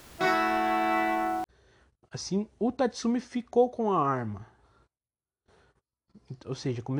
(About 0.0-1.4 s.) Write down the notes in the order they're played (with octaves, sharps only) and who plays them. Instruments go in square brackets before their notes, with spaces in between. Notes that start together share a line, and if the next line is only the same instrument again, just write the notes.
[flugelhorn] A3 [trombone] E4 [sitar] F#4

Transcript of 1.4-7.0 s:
Assim, o Tatsumi ficou com a arma. Ou seja,